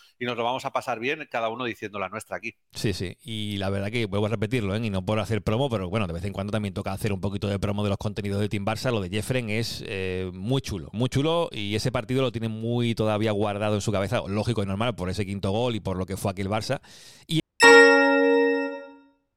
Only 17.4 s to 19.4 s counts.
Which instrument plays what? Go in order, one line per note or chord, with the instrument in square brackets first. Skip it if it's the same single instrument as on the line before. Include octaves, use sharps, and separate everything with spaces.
[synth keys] C#4 A#4 A#6 E7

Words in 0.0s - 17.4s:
y nos lo vamos a pasar bien, cada uno diciendo la nuestra aquí. Sí, sí. Y la verdad que vuelvo a repetirlo, ¿eh? y no por hacer promo, pero bueno, de vez en cuando también toca hacer un poquito de promo de los contenidos de Team Barça. Lo de Jeffren es eh, muy chulo, muy chulo, y ese partido lo tiene muy todavía guardado en su cabeza, lógico y normal, por ese quinto gol y por lo que fue aquel Barça. Y